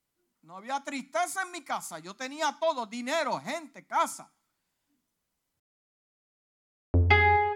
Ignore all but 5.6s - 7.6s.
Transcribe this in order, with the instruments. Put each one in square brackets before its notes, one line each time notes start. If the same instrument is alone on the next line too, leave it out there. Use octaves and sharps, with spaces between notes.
[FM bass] F2
[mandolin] G#4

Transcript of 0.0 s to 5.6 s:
No había tristeza en mi casa. Yo tenía todo, dinero, gente, casa.